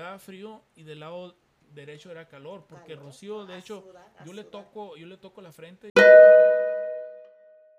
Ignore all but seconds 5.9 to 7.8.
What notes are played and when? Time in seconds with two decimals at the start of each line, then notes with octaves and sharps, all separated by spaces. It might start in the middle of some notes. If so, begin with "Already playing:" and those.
5.96 B4 D#5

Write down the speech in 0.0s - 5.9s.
daba frío y del lado derecho era calor. Porque Calor. Rocío, de hecho, sudar, yo le sudar. toco, yo le toco la frente